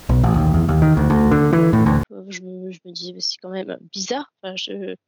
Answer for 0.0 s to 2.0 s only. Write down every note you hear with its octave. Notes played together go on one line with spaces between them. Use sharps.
B1
A1
D#2
E2
D#2
D#3
D2
D2
D3
E3
A2
D2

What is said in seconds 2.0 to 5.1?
Je me, je me dis bah, c'est quand même bizarre. Enfin, je...